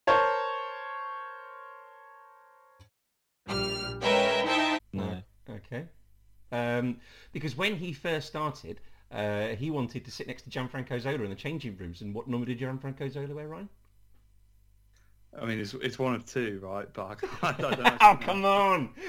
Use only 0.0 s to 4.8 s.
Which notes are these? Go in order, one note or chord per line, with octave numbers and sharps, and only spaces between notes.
A#4 C5 C#5 A5
A#1 G3 F6
G#3 C#4 A#4 B4 E5 G5
D#4 E4 C5 E5 G5 A5